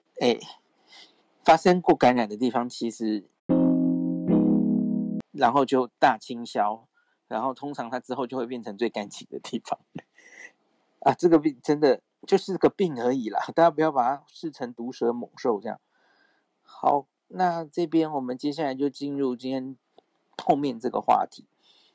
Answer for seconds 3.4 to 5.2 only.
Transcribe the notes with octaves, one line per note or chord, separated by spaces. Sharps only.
F3 C4 D#4
F3 G#3 B3 D#4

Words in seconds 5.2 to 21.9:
然后就大清消，然后通常它之后就会变成最干净的地方。啊，这个病真的就是个病而已啦，大家不要把它视成毒蛇猛兽这样。好，那这边我们接下来就进入今天后面这个话题。